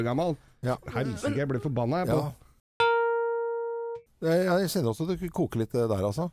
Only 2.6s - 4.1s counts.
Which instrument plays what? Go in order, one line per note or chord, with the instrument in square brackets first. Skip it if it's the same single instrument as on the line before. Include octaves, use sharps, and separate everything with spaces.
[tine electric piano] A#4